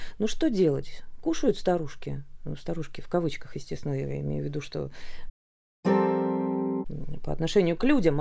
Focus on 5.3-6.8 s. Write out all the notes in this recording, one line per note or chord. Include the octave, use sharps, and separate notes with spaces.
F3 G3 C4 G4 A4 A#4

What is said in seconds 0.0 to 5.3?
Ну что делать? Кушают старушки. Ну, старушки в кавычках, естественно, я имею в виду, что